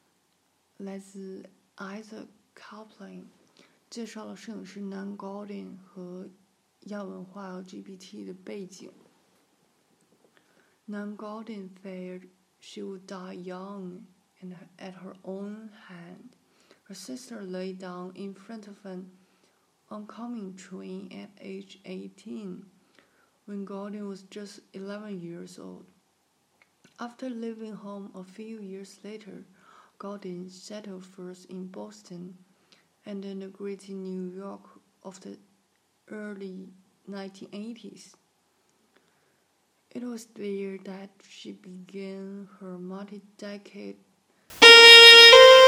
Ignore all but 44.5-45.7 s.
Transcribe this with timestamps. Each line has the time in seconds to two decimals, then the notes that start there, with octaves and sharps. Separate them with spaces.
44.62 A#4
45.32 C5